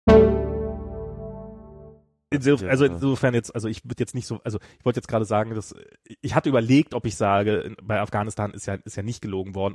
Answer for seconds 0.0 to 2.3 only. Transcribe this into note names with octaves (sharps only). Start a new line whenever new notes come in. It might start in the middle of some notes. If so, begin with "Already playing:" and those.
A1 D2 G3 A3